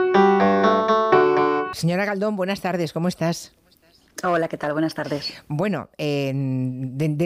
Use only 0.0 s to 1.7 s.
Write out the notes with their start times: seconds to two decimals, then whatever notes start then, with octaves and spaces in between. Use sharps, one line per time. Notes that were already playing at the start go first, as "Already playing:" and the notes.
Already playing: F#4
0.14 G3 G4
0.40 G2
0.64 A3
0.88 A3
1.12 D3 F#4
1.37 D3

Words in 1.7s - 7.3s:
señora Galdón, buenas tardes, ¿cómo estás? Hola, ¿qué tal? Buenas tardes. Bueno, de,